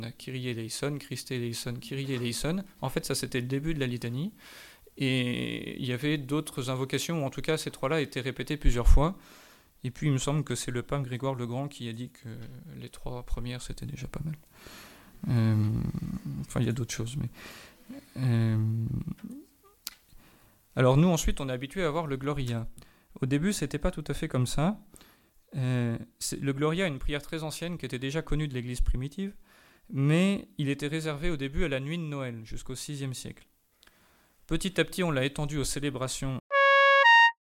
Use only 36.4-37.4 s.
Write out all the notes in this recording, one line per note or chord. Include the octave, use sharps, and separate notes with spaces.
C#5
A#5